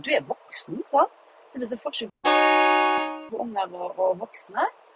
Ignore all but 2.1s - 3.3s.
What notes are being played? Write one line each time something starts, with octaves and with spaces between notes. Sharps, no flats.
D#4 F#4 C#5 G#5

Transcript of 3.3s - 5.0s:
på unger og, og voksne.